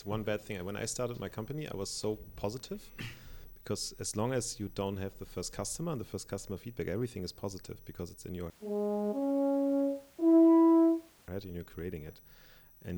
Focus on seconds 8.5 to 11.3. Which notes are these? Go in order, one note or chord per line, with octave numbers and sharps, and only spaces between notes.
G#3
C#4
E4